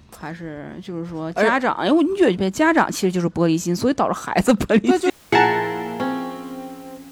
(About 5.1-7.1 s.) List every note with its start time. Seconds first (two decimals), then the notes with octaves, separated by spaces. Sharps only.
5.32 A#2 F3 E4 G#4 A#4 F#5 A5
6.00 C4 C#4